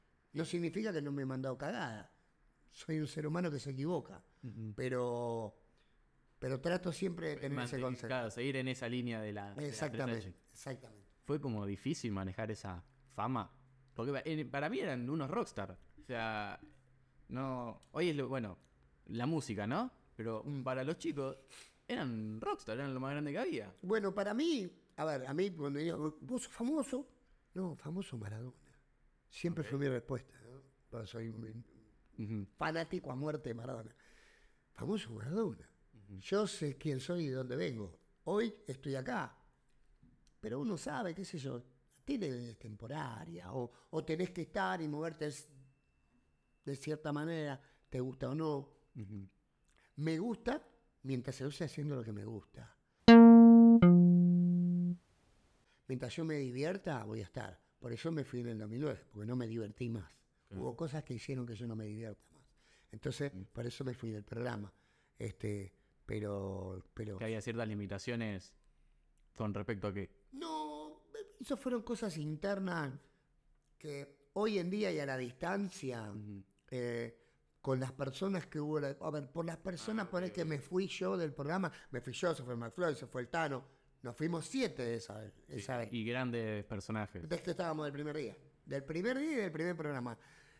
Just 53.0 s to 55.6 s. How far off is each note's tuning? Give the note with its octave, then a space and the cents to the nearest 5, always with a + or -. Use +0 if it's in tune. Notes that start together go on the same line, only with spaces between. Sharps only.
A#3 -15
F3 +10